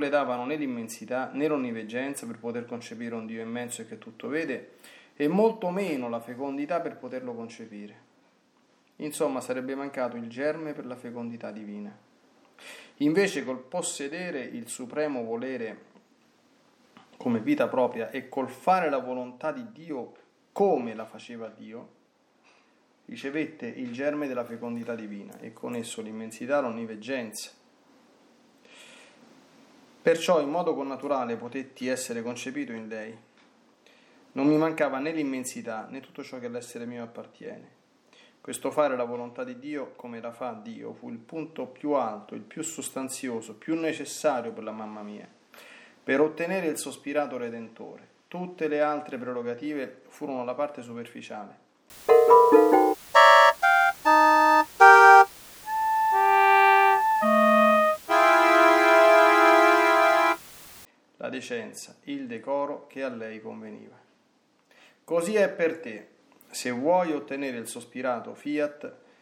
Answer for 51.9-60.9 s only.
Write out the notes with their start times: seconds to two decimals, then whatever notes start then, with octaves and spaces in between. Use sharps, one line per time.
52.09 A4 A#4 D#5 E5 F#5 C6
52.28 G#4 A#4 B4 E5 B5 D6
52.52 D#4 A4 B4 F5
52.72 D#4 F#4 C5 G5
53.15 C#5 D5 E5 A#5
53.63 F5 G5
54.05 D#4 A5
54.81 G4 A#4 G5
55.65 A5
56.15 G4
57.22 A3 D#5
58.10 E4 F4 G#4 E5 G5